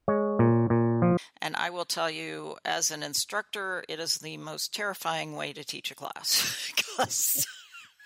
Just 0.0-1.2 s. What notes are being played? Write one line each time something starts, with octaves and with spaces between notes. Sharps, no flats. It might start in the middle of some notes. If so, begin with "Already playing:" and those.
G#3 C#5
A#2
A#2
F3